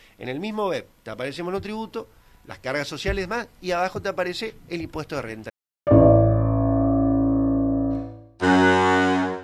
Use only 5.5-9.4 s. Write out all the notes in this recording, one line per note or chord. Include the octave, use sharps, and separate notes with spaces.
A1 D5
F#2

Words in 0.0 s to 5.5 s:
en el mismo BEP te aparece monotributo, las cargas sociales más, y abajo te aparece el impuesto de renta.